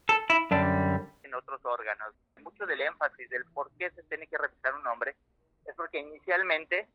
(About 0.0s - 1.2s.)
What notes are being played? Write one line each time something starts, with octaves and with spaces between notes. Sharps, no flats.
A4
E4
F#2 D3 G3 D4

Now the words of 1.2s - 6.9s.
en otros órganos. Mucho del énfasis del por qué se tiene que revisar un hombre es porque inicialmente